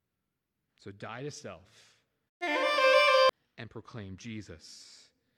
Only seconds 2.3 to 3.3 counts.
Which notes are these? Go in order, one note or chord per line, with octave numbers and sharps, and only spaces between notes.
F4
D4
C5
D5
C5
D5
C5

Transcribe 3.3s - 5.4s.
and proclaim Jesus.